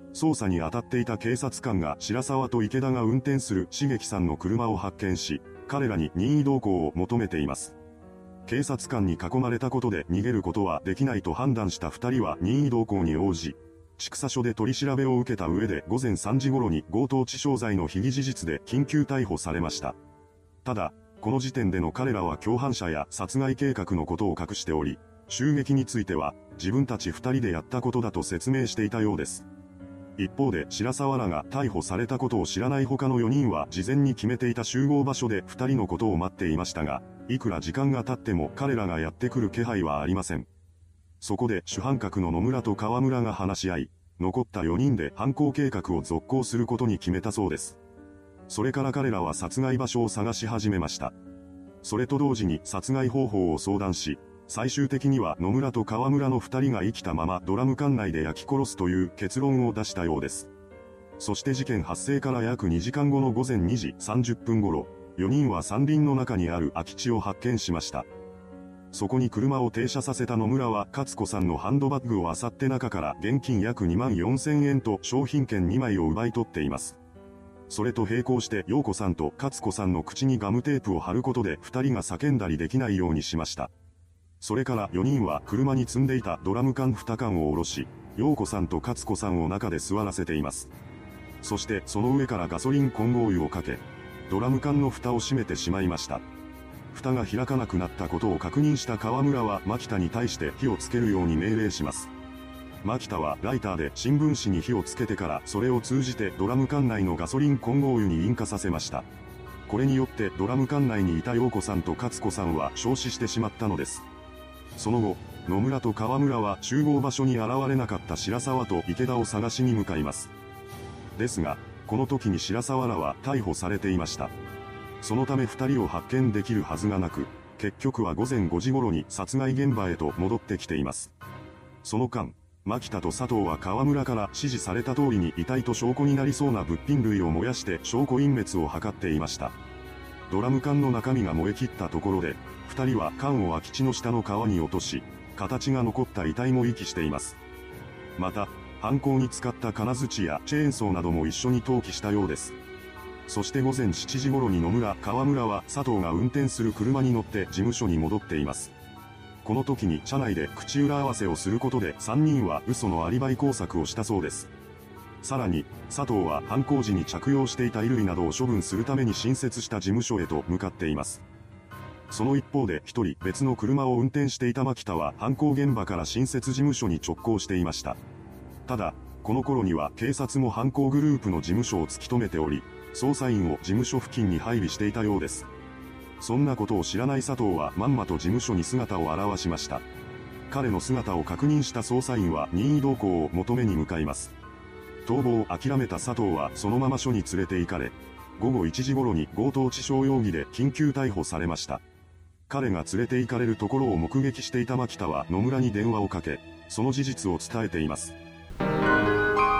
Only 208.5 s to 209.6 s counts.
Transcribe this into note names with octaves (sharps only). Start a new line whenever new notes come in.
C3 D#3 G3
G#2 C6 F#6
G#4
G5 C6 C#6 D#6 D7